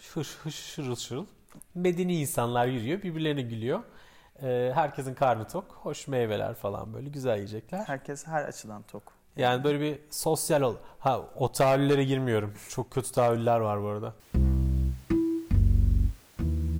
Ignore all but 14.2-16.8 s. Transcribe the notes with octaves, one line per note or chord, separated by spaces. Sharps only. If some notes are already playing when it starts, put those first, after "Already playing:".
C2
E4
F#1 C#2
D#2 E3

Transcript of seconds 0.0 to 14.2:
Hış hış şırıl şırıl. Medeni insanlar yürüyor. Birbirlerine gülüyor. Ee, herkesin karnı tok. Hoş meyveler falan böyle güzel yiyecekler. Herkes her açıdan tok. Yani böyle bir sosyal ol. Ha o tahayyüllere girmiyorum. Çok kötü tahayyüller var bu arada.